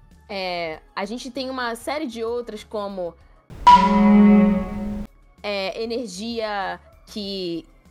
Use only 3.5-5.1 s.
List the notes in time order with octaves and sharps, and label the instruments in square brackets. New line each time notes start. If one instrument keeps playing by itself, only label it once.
[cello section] F#3 G#3 [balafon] B5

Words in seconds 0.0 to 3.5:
É, a gente tem uma série de outras, como